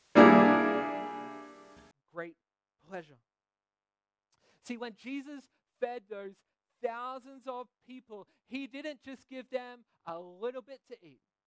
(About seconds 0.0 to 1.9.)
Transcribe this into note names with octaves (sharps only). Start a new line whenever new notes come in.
G3 A#3 D4 E4 G#4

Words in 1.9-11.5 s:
great pleasure. See, when Jesus fed those thousands of people, he didn't just give them a little bit to eat,